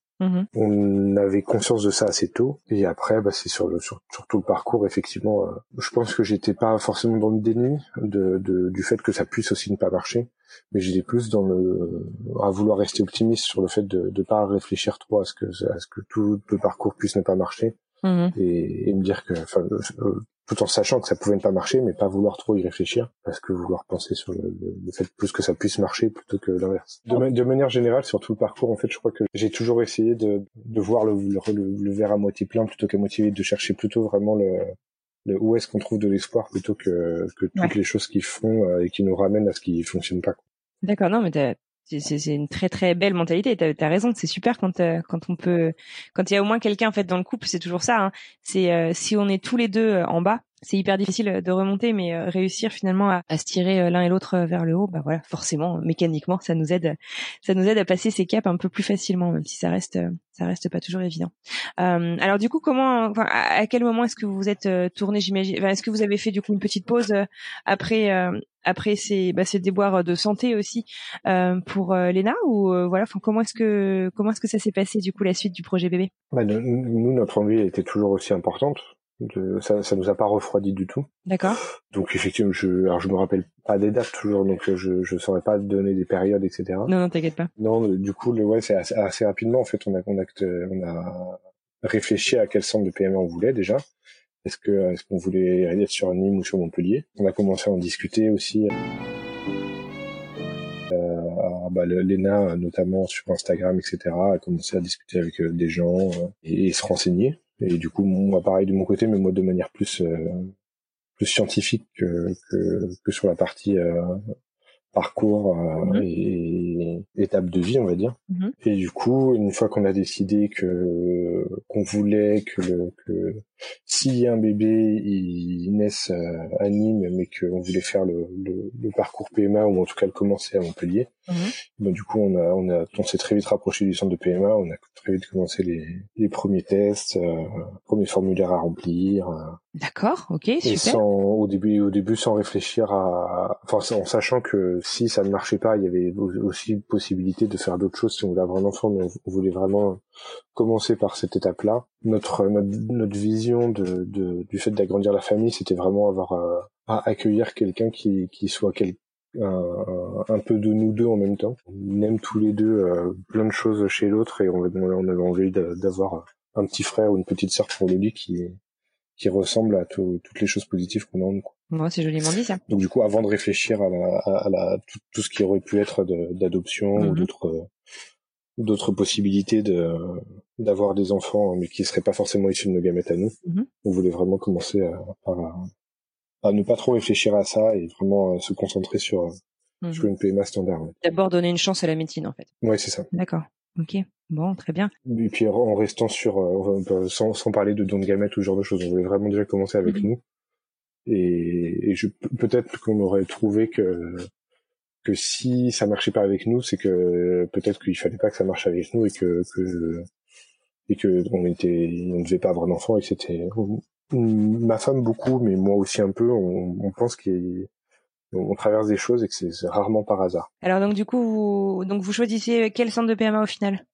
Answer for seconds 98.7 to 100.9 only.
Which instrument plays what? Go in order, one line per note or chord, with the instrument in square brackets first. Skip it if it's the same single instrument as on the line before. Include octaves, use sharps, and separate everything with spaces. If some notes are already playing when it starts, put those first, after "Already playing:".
Already playing: [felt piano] C2 A#2 F#3 A3 C#4 [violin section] A4
[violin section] B4
[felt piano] D2 D3 G3 B3
[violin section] C#5
[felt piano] G2 D3 F3 A3 [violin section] D#5